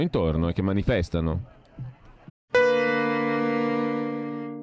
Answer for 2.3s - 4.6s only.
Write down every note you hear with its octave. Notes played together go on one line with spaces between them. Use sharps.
D3 A#3 B4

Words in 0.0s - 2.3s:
intorno e che manifestano.